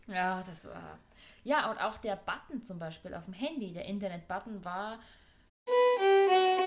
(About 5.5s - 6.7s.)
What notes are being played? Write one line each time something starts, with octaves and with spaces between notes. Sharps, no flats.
B4
G4
F#4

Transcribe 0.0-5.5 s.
Ja, das war. Ja, und auch der Button zum Beispiel auf dem Handy, der Internet-Button war